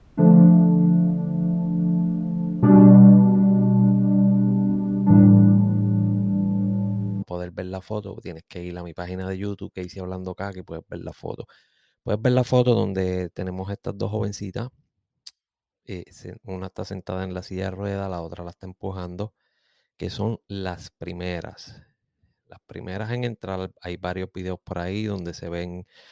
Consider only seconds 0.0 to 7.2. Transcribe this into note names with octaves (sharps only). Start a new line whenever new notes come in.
D3 F3 A3 D4
B2 G3 D4
A2 E3 G3 D4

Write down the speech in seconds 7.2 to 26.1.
a poder ver la foto. Tienes que ir a mi página de YouTube que hice hablando acá, que puedes ver la foto. Puedes ver la foto donde tenemos estas dos jovencitas. Eh, una está sentada en la silla de rueda, la otra la está empujando, que son las primeras. Las primeras en entrar, hay varios videos por ahí donde se ven